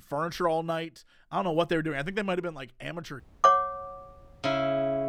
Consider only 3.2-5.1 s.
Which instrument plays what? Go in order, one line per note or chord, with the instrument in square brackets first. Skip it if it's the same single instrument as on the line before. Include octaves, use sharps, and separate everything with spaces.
[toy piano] C#5 F#5 D6
[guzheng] C#3 E4